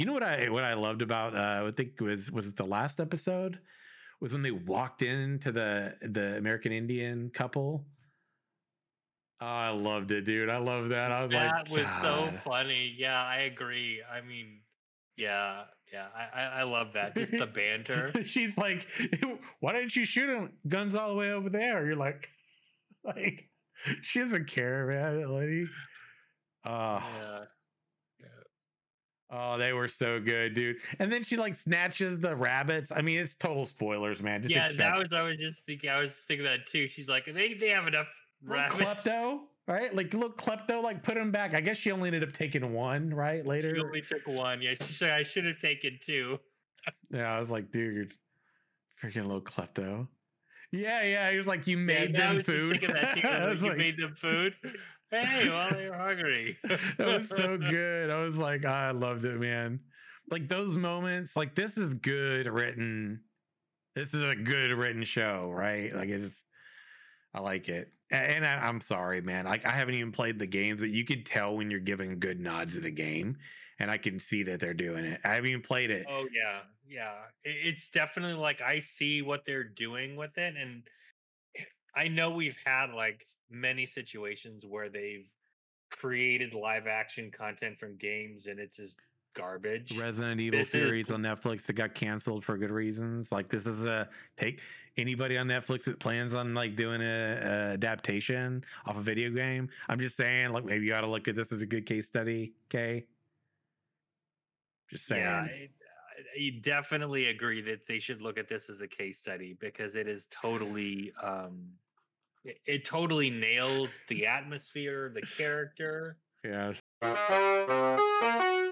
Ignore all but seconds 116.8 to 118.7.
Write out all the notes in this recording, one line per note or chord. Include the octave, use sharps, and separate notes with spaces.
A#2
G#3
G3
C3
G#4
A#3
F#4